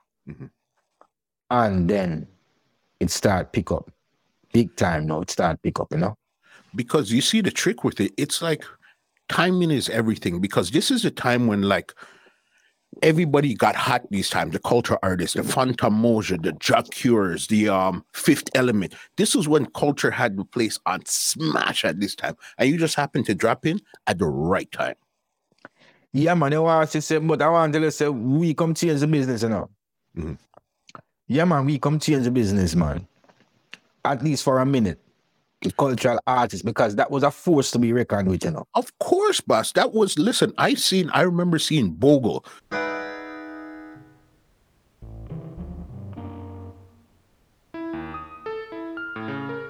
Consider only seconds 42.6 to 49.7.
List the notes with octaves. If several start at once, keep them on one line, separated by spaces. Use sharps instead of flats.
D#4 G#4 B4 D5 E5 F#5
A1
C3 D#3 E3
F1 D2 F3 F#3
G2 B2
F#2 A#3 D4
E4
D#2
D#6
A4
E4
F6
A2
C#3
A#4